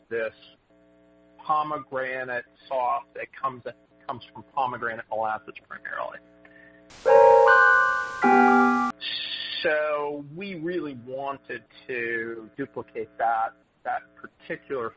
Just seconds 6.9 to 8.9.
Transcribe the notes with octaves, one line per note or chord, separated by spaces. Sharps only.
A#4 C5 C#5 G#5 A#5
C6 D6 F#6 G6
B3 G4 G5 G#5 F6 B6
D6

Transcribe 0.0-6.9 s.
this pomegranate sauce that comes comes from pomegranate molasses primarily.